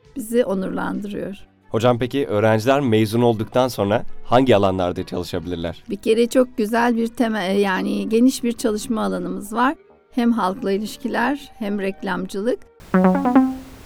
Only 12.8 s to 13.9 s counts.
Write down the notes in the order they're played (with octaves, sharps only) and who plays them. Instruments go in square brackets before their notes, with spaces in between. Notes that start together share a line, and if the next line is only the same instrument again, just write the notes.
[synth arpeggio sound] F#3
F#3
C#4
B3
C4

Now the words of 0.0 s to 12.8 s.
bizi onurlandırıyor. Hocam peki öğrenciler mezun olduktan sonra hangi alanlarda çalışabilirler? Bir kere çok güzel bir temel yani geniş bir çalışma alanımız var. Hem halkla ilişkiler hem reklamcılık.